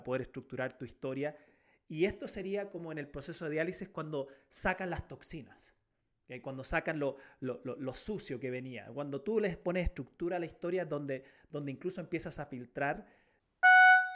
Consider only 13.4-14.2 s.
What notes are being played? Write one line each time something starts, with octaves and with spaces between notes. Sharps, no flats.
F#5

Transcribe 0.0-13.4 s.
poder estructurar tu historia. Y esto sería como en el proceso de diálisis cuando sacan las toxinas, cuando sacan lo, sucio que venía. Cuando tú les pones estructura a la historia donde, donde incluso empiezas a filtrar